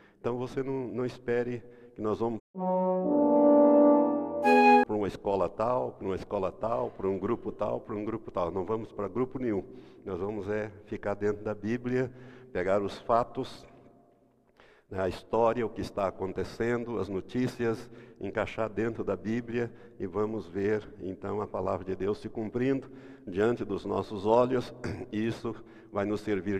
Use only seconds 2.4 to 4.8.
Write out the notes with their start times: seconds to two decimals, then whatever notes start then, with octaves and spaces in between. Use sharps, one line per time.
2.56 F#3
3.04 E2 A#3 D4
4.44 B3 G#4 G#5